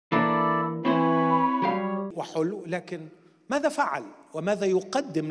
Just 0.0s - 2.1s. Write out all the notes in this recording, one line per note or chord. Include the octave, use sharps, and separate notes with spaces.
E3 A#3 D4 E4 A4 D5
E3 C4 E4 C5 C#5 B5
F#3 G3 G4 F5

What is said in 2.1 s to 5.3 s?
وحلو لكن ماذا فعل وماذا يقدم